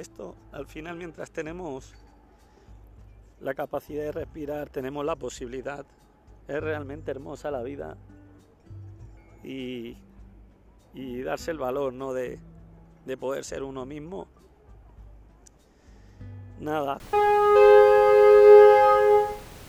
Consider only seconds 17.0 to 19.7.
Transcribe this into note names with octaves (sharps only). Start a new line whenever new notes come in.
G#4
C5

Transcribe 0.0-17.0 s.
esto. Al final, mientras tenemos la capacidad de respirar, tenemos la posibilidad. Es realmente hermosa la vida. Y, darse el valor, ¿no? De, de poder ser uno mismo. Nada,